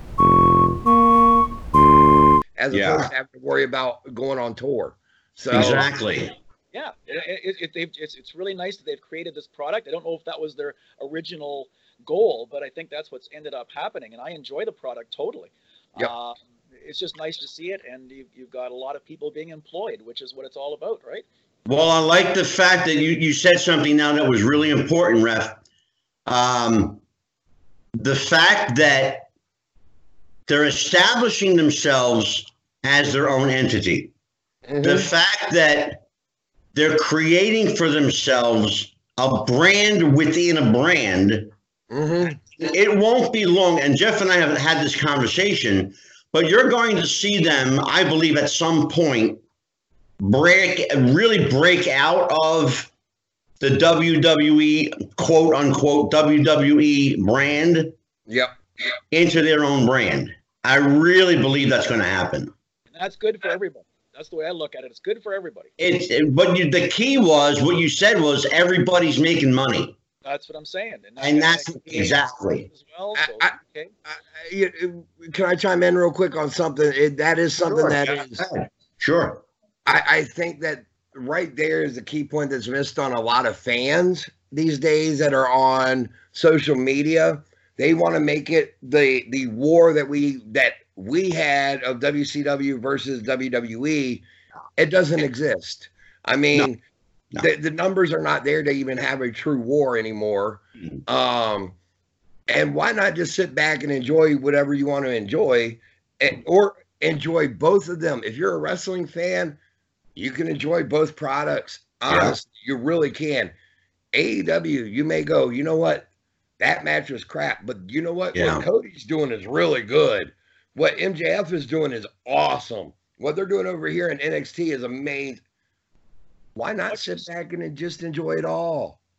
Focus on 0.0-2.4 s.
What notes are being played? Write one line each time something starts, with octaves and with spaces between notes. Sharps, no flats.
F1 C#6
A#3 C#6
D2 C6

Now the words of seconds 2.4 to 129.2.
as yeah. opposed to having to worry about going on tour. So exactly. Yeah, it, it, it, it's it's really nice that they've created this product. I don't know if that was their original goal, but I think that's what's ended up happening, and I enjoy the product totally. Yeah. Uh, it's just nice to see it, and you've, you've got a lot of people being employed, which is what it's all about, right? Well, I like the fact that you, you said something now that was really important, Ref. Um, the fact that they're establishing themselves as their own entity. Mm-hmm. The fact that they're creating for themselves a brand within a brand, mm-hmm. it won't be long. And Jeff and I haven't had this conversation, but you're going to see them, I believe, at some point break really break out of the WWE quote unquote WWE brand. Yep. Into their own brand. I really believe that's going to happen. That's good for everybody. That's the way I look at it. It's good for everybody. It's it, but you, the key was what you said was everybody's making money. That's what I'm saying, and, and that's exactly. Well, so, I, okay. I, can I chime in real quick on something? It, that is something sure, that is sure. I, I think that right there is the key point that's missed on a lot of fans these days that are on social media. They want to make it the the war that we that we had of WCW versus WWE. It doesn't exist. I mean, no. The, the numbers are not there to even have a true war anymore. Mm-hmm. Um, and why not just sit back and enjoy whatever you want to enjoy, and, or enjoy both of them? If you're a wrestling fan, you can enjoy both products. Honestly, yeah. you really can. AEW, you may go, you know what? That match was crap, but you know what? Yeah. What Cody's doing is really good. What MJF is doing is awesome. What they're doing over here in NXT is amazing. Why not sit back and just enjoy it all?